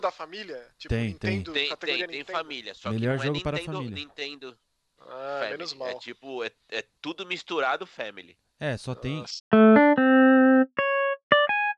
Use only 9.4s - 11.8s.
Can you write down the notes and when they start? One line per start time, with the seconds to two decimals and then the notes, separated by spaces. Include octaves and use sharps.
9.53 A3
9.76 D4
9.98 C4
10.79 C#5
11.32 D5
11.49 G#5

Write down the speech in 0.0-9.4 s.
da família? Tipo, tem, Nintendo, tem. Tem, tem, tem família, só Melhor que não é jogo Nintendo, para família. Nintendo ah, family. menos mal. É tipo, é, é tudo misturado family. É, só tem,